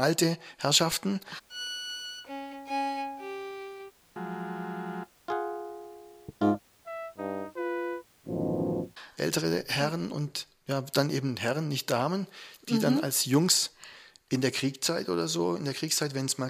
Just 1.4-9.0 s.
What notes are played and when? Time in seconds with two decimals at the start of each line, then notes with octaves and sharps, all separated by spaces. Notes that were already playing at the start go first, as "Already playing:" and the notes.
1.52 F#6
2.27 C#4
2.67 C#4 G#5
3.20 G4
4.16 F3 F#3 G#3
5.28 F4 G#4 F#5
6.41 G#2 F4
6.86 E5
7.18 G2 D#4
7.56 F4 B4
8.26 A1 F#2 B2 D#3 F3